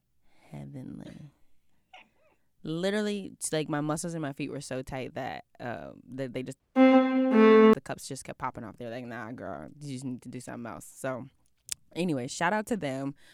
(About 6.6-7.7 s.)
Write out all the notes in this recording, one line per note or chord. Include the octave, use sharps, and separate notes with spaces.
C4
A3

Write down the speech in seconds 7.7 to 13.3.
the cups just kept popping off. They're like, "Nah, girl, you just need to do something else." So, anyway, shout out to them,